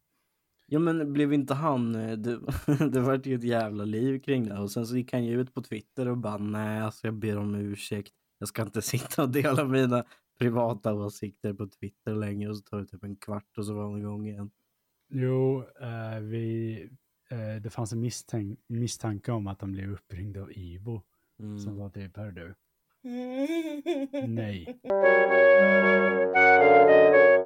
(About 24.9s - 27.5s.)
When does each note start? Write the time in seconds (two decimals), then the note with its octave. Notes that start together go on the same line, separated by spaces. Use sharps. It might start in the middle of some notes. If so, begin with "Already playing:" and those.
Already playing: G3
25.02 F#2 C#5
25.28 F#2 C#5
25.55 G3
25.82 F#2
26.07 F#2
26.33 F#2 F#5
26.59 D3 F5
26.86 F#2 D#5
27.12 F#2 C#5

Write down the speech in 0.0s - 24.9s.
Ja men blev inte han, det, det vart ju ett jävla liv kring det och sen så gick han ju ut på Twitter och bara nej alltså jag ber om ursäkt. Jag ska inte sitta och dela mina privata åsikter på Twitter längre och så tar det typ en kvart och så var han igång igen. Jo, eh, vi, eh, det fanns en misstänk, misstanke om att de blev uppringda av Ivo. Mm. Som var typ, hör du, nej.